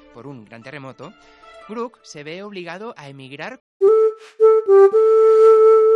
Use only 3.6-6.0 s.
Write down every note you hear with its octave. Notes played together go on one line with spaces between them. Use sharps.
G4
A4
A4
G4
A4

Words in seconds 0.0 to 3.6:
por un gran terremoto, Grook se ve obligado a emigrar